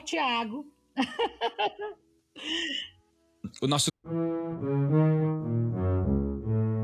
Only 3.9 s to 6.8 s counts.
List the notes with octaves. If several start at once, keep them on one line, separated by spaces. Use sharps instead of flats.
E3
C#3
D#3
A#2
F#2
C#2
A2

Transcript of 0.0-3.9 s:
Tiago. o nosso